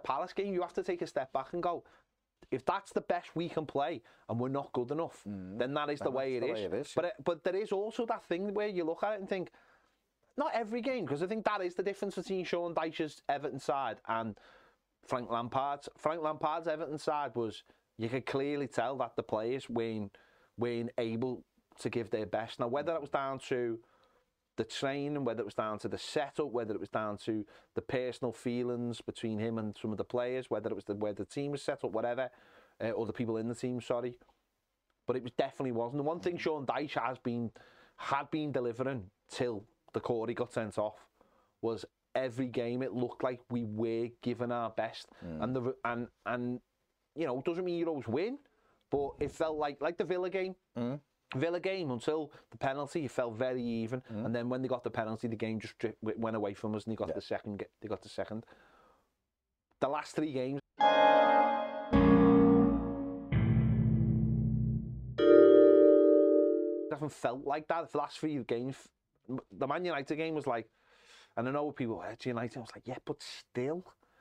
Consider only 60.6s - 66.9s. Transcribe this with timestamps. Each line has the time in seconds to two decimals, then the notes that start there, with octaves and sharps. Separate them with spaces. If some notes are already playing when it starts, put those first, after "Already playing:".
60.81 A#3 C#4 D4 C5 D#5 G#5
61.93 A#1 G#3 A#3 C#4
63.32 B1 A2 D#3 E3
65.18 D#4 F4 G4 A4 A#4 D5